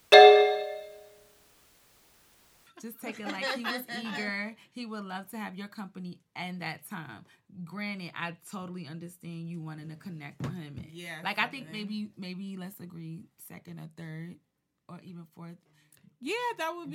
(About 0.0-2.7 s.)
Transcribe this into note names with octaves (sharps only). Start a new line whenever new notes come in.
G#4 D5 D#5 F#5